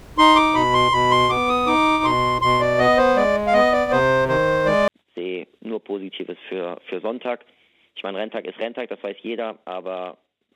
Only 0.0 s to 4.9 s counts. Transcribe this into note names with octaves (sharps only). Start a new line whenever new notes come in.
D#4 C6
D6
B2 B5
C6
B2 B5
C6
B3 D6
D#6
D#4 D6
B2 C6
B2 C6
D5
B3 D#5
C5
G#3 D5
F5
B3 D#5
D5
C3 C5
D#3 C5
G#3 D5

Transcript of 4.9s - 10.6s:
sehe nur Positives für, für Sonntag. Ich meine, Renntag ist Renntag, das weiß jeder, aber